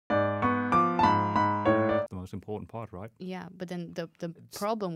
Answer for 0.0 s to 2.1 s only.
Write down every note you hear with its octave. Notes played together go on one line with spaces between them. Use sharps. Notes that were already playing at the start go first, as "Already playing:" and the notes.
G#2 D5
B3 C#6
F3 D6
A5
G#2 B5
G#2 B5
A2 C#5
D5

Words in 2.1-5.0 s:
the most important part, right? Yeah, but then the the It's- problem